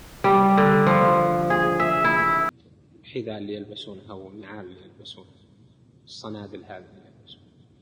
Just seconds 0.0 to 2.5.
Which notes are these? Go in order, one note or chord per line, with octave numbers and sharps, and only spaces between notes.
G3
D3
F3
G#4
E5
E4